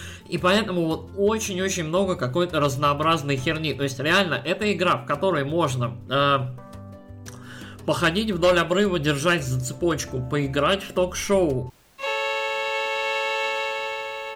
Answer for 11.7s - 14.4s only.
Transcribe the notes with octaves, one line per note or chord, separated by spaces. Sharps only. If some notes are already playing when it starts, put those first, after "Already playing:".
A4 C#5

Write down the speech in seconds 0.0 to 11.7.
И поэтому вот очень-очень много какой-то разнообразной херни. То есть реально, это игра, в которой можно э, походить вдоль обрыва, держать за цепочку, поиграть в ток-шоу,